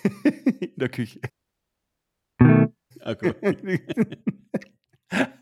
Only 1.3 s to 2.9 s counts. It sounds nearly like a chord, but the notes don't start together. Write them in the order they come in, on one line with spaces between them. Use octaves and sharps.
B2 D#3 A3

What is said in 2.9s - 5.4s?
Ah, gut. Nein,